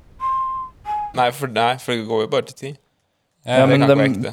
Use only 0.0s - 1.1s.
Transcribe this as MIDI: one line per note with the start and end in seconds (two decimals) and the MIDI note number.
0.21 0.63 84
0.86 1.06 80